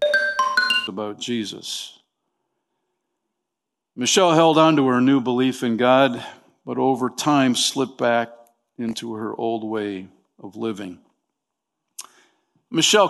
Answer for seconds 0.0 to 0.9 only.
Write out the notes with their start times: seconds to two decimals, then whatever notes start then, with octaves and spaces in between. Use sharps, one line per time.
0.02 D5
0.14 G6
0.39 C6
0.57 F#6
0.70 F7